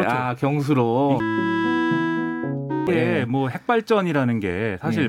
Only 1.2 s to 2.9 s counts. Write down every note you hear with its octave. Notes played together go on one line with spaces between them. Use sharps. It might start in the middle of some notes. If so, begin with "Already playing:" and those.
Already playing: A2 E4
F#3
B3
E3
B3
C#3
D#4 F#4